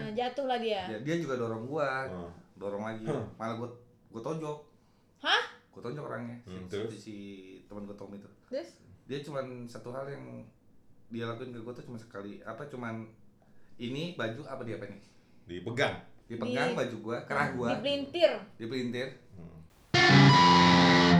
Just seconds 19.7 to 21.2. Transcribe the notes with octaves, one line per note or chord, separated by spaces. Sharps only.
F4 F#4
C#3 G3
F2 B5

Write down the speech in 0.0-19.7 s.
Nah, jatuh lah dia. Ya, dia juga dorong gua. Oh. dorong lagi. Malah gua gua tonjok. Hah? Gua tonjok orangnya. Si, Hmm, si, terus? si teman gua Tom itu. Terus? Dia cuman satu hal yang dia lakuin ke gua tuh cuma sekali apa cuman ini baju apa dia apa nih Dipegang. dipegang Di- baju gua kerah gua dipelintir dipelintir Hmm.